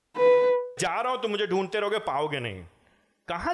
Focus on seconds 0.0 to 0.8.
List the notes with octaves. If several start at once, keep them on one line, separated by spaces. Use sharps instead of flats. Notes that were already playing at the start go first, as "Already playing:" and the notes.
B4